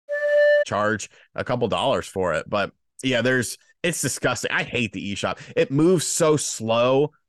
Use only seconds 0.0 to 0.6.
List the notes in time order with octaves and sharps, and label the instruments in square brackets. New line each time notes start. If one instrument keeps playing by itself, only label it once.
[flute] D5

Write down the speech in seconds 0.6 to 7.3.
charge a couple dollars for it. But yeah, there's it's disgusting. I hate the eShop. It moves so slow.